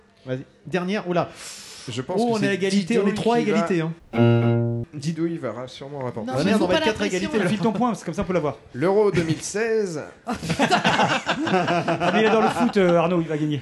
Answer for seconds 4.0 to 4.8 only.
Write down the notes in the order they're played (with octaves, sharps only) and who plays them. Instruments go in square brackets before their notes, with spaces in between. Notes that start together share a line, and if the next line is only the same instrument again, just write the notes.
[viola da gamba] A#2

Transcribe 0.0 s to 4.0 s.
Vas-y. Dernière, oula. Je pense Oh, que on c'est est à égalité, on est trois à égalité, hein.